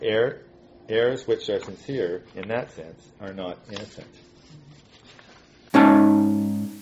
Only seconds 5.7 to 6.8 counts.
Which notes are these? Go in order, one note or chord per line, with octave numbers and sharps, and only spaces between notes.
G#2 C#4 D#4 A5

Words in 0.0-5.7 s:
err, errors which are sincere in that sense are not innocent.